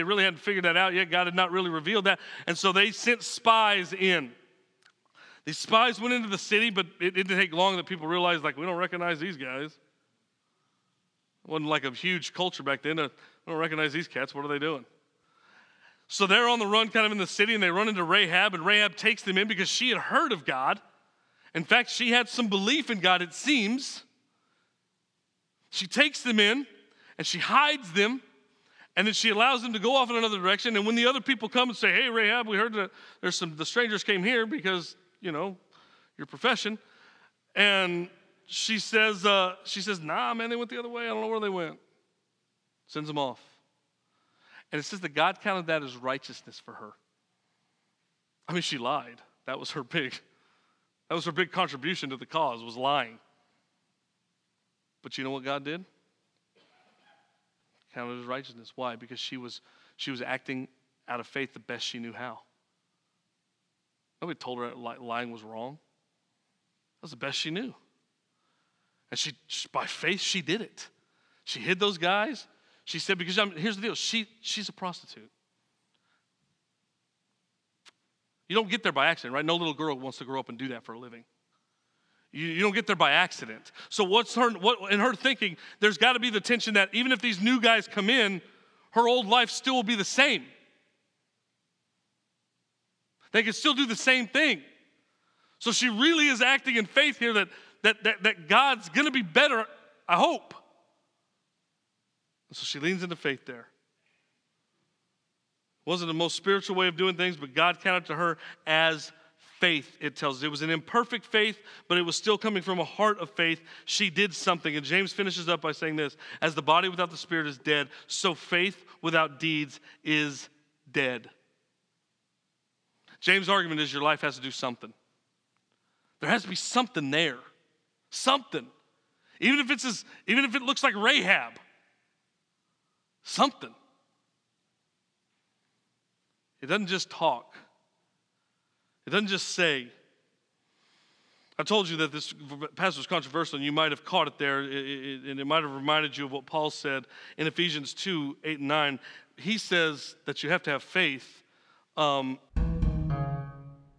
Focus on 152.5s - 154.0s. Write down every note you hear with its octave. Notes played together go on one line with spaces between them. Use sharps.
E3
D#3
C#3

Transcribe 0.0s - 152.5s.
really hadn't figured that out yet. God had not really revealed that. And so they sent spies in. These spies went into the city, but it, didn't take long that people realized, like, we don't recognize these guys. It wasn't like a huge culture back then. I don't recognize these cats. What are they doing? So they're on the run kind of in the city, and they run into Rahab, and Rahab takes them in because she had heard of God. In fact, she had some belief in God, it seems. She takes them in and she hides them and then she allows them to go off in another direction. And when the other people come and say, Hey, Rahab, we heard that there's some, the strangers came here because, you know, your profession. And she says, uh, she says, Nah, man, they went the other way. I don't know where they went. Sends them off. And it says that God counted that as righteousness for her. I mean, she lied. That was her big, that was her big contribution to the cause, was lying. But you know what God did? Counted as righteousness. Why? Because she was she was acting out of faith the best she knew how. Nobody told her lying was wrong. That was the best she knew. And she, by faith, she did it. She hid those guys. She said, because I'm, here's the deal she, she's a prostitute. You don't get there by accident, right? No little girl wants to grow up and do that for a living. You, you don't get there by accident. So what's her what in her thinking? There's got to be the tension that even if these new guys come in, her old life still will be the same. They can still do the same thing. So she really is acting in faith here that that that, that God's to be better. I hope. So she leans into faith there. Wasn't the most spiritual way of doing things, but God counted to her as faith, it tells us. It was an imperfect faith, but it was still coming from a heart of faith. She did something. And James finishes up by saying this As the body without the spirit is dead, so faith without deeds is dead. James' argument is your life has to do something. There has to be something there. Something. Even if it's as, even if it looks like Rahab. Something. It doesn't just talk. It doesn't just say, I told you that this passage was controversial, and you might have caught it there, and it might have reminded you of what Paul said in Ephesians 2 8 and 9. He says that you have to have faith um,